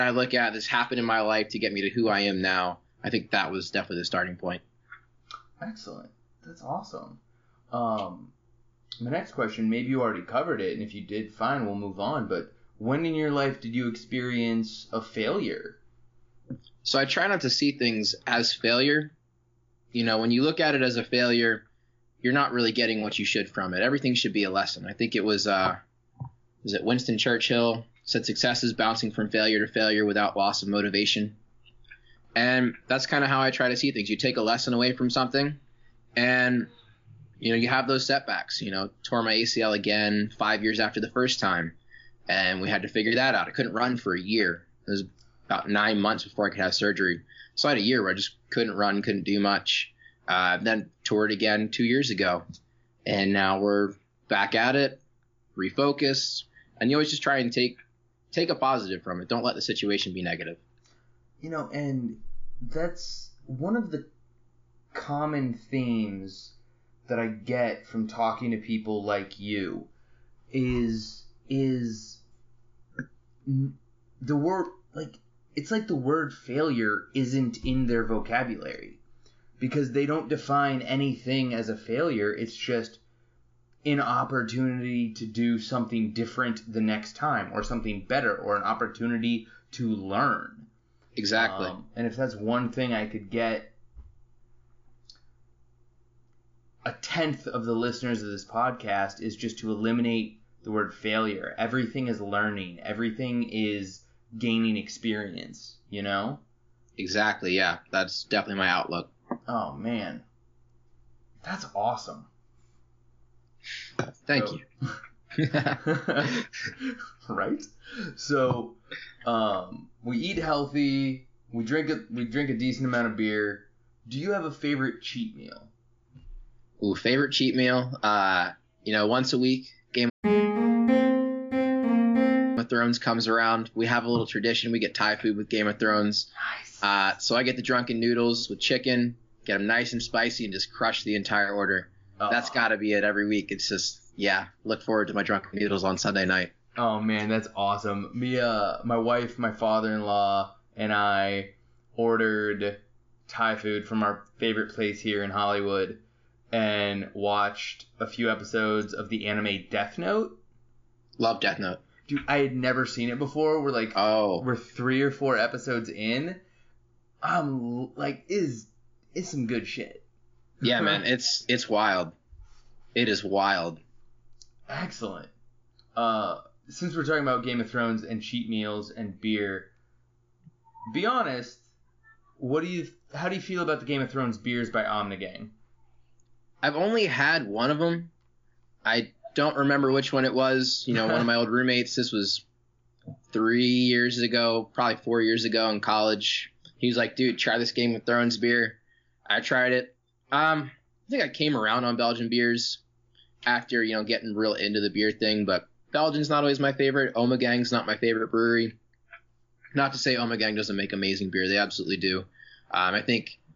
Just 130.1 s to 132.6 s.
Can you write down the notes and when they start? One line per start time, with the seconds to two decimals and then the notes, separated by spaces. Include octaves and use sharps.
130.24 G#3
130.56 A#3
130.88 C4
131.52 C4
131.83 A#3
132.15 C4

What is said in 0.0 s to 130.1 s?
I look at that's happened in my life to get me to who I am now. I think that was definitely the starting point. Excellent. That's awesome. Um, my next question, maybe you already covered it, and if you did, fine, we'll move on. But when in your life did you experience a failure? So I try not to see things as failure. You know, when you look at it as a failure, you're not really getting what you should from it. Everything should be a lesson. I think it was uh was it Winston Churchill said success is bouncing from failure to failure without loss of motivation. And that's kind of how I try to see things. You take a lesson away from something and you know, you have those setbacks, you know, tore my ACL again 5 years after the first time and we had to figure that out. I couldn't run for a year. It was about 9 months before I could have surgery. So I had a year where I just couldn't run, couldn't do much. Uh, then toured again two years ago, and now we're back at it, refocused, and you always just try and take take a positive from it. Don't let the situation be negative. You know, and that's one of the common themes that I get from talking to people like you is is the word like it's like the word failure isn't in their vocabulary because they don't define anything as a failure it's just an opportunity to do something different the next time or something better or an opportunity to learn Exactly. um, and if that's one thing I could get a tenth of the listeners of this podcast is just to eliminate the word failure. Everything is learning. Everything is gaining experience, you know? exactly. Yeah, that's definitely my outlook. Oh man. That's awesome. Thank So- you. right? So, um, we eat healthy. We drink a we drink a decent amount of beer. Do you have a favorite cheat meal? Ooh, favorite cheat meal. Uh, you know, once a week, Game